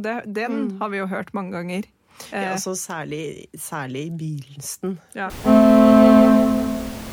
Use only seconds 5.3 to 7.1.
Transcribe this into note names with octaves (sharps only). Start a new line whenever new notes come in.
A3 C4